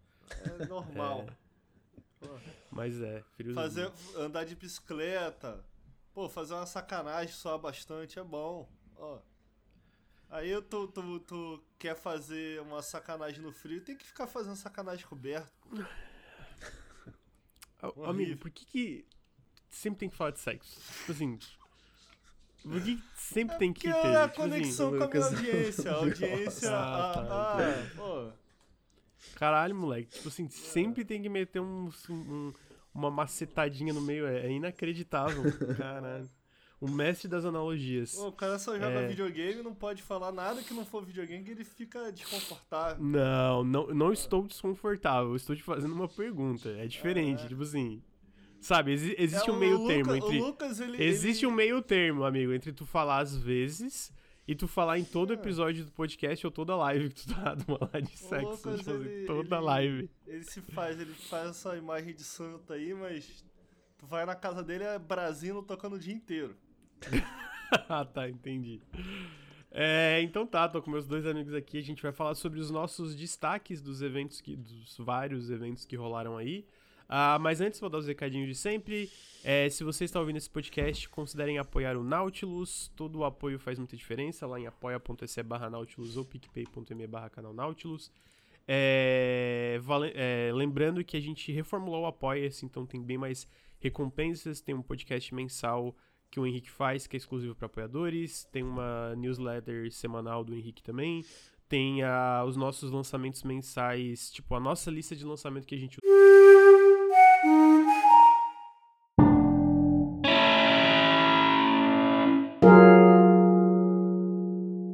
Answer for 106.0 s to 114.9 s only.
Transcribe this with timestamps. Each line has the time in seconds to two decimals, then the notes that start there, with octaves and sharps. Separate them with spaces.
106.04 G4
107.11 F#5
107.44 D#4
107.86 G#5
108.07 A#5
109.18 F1 D4
110.24 C#4 E4
112.62 F#3 F4 G#4 A#4 F5